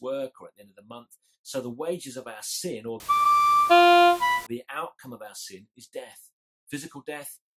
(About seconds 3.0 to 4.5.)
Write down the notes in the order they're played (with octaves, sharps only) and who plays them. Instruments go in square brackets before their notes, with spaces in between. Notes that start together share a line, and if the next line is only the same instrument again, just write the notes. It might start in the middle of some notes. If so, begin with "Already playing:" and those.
[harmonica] D6
D6
F4
B5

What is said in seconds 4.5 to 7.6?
the outcome of our sin is death, physical death